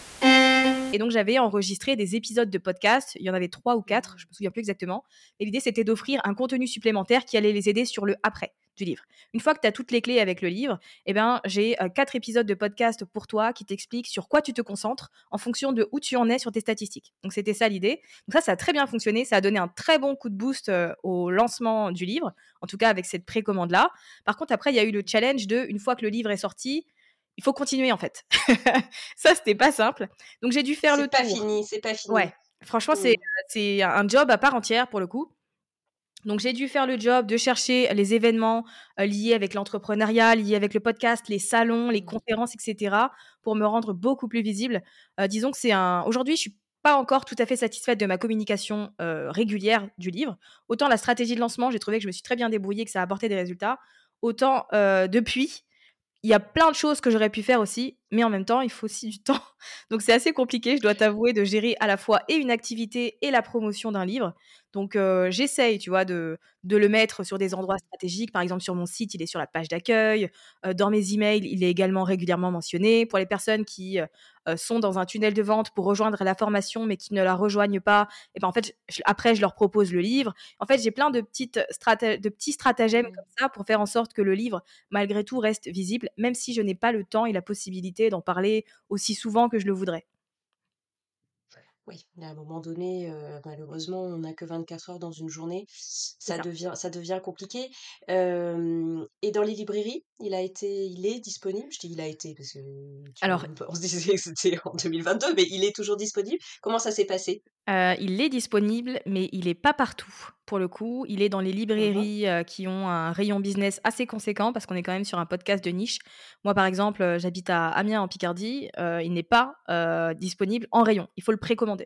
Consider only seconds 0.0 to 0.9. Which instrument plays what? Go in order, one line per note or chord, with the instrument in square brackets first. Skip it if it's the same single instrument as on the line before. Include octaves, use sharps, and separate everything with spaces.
[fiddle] C4